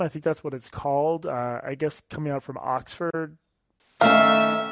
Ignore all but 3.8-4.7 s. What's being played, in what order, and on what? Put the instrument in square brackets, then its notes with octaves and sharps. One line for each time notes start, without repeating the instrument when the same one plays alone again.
[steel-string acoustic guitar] D#3 A3 C#4 [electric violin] E5 [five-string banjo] F5